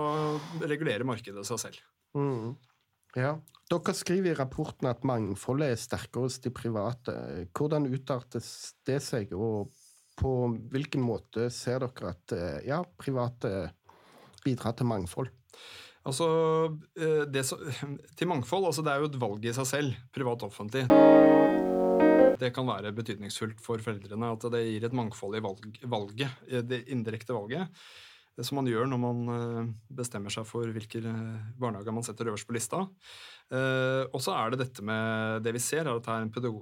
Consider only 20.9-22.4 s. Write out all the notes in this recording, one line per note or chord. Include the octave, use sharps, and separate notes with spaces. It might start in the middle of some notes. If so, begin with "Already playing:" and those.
Already playing: D#3 G#3 C#4 D#4
F#3 A#3 C#4
D#4
C4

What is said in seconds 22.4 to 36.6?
Det kan være betydningsfullt for foreldrene at det gir et mangfold i valg, valget, det indirekte valget som man gjør når man eh, bestemmer seg for hvilke eh, barnehager man setter øverst på lista. Eh, og så er det dette med det vi ser, er at det er en